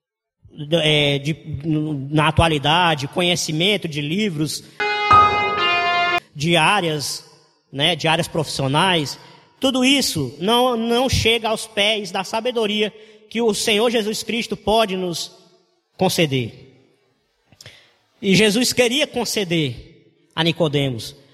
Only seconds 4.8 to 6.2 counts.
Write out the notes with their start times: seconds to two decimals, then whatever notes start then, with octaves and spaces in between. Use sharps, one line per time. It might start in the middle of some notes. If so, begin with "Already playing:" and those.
Already playing: G#4 F#6
5.11 D#6
5.59 F4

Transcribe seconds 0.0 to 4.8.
é, de, na atualidade, conhecimento de livros,